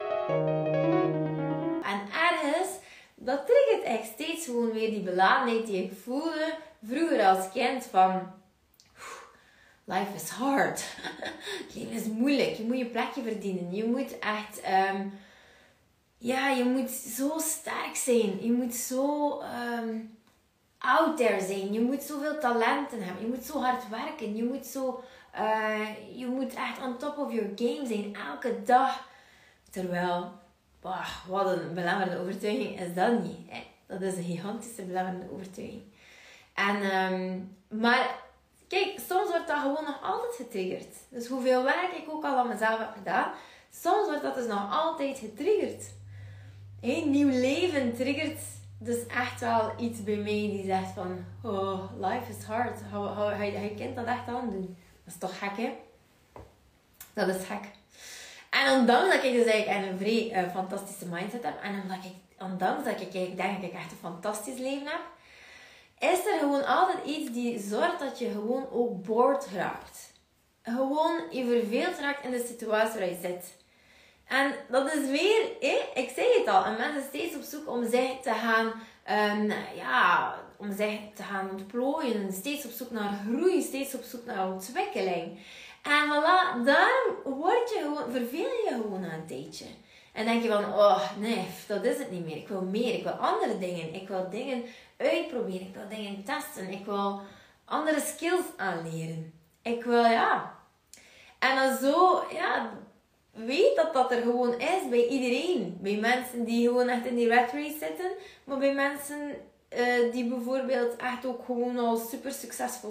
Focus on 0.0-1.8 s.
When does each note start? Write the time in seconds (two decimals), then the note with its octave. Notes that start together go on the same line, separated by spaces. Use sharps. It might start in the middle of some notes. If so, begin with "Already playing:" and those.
Already playing: F#4 G#4 D#5 E5
0.10 D#5
0.29 D#3 C#5
0.47 D#5
0.66 D#3 D#5
0.74 C#5
0.84 E4
0.92 F#4
1.01 D#3
1.14 D#4
1.26 D#4
1.38 C#4
1.50 D#4
1.62 E4